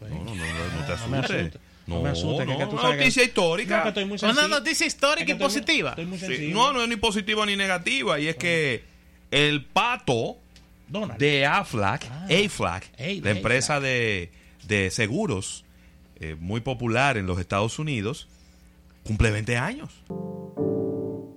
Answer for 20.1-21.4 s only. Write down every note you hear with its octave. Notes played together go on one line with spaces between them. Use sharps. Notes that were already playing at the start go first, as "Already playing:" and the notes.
Already playing: G2 D3 F3
A1 G2 D3 A3 D4